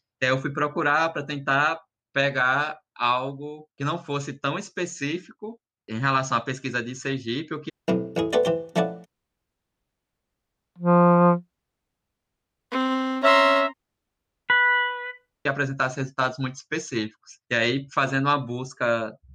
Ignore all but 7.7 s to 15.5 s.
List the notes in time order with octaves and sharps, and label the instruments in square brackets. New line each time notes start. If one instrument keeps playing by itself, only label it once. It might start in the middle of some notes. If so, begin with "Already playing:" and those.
[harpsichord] B1 A2 C3
A1 A2 G#4
A3 B3 G4 B4 C5 D5
E3 G4 C5
F3 A3 C#4 E4 D5 F#5
[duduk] F3
[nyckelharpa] C4
[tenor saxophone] C#4 [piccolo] E5 [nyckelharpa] A#5 C6
[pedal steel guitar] B4